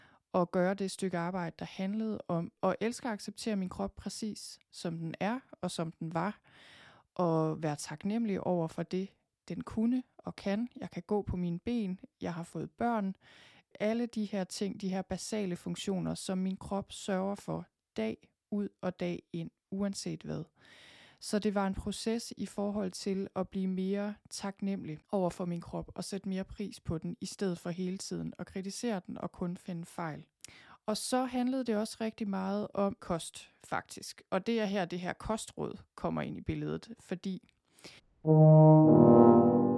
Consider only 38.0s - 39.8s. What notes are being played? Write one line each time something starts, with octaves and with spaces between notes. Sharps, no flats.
D#3
G2 A#2 B3